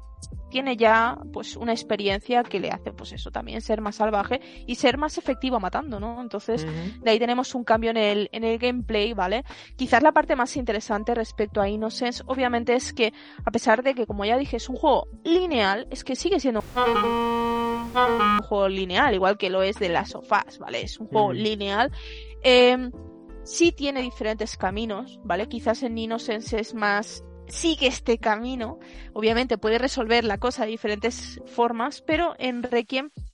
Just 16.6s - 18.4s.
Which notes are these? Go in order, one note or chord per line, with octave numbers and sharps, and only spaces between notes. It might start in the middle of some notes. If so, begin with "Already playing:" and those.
B3
A#3
G#3
A#3
B3
A#3
G#3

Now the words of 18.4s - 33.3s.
un juego lineal, igual que lo es de las sofás, ¿vale? Es un juego lineal. Eh, sí tiene diferentes caminos, ¿vale? Quizás en Innocence es más sigue este camino. Obviamente puede resolver la cosa de diferentes formas, pero en Requiem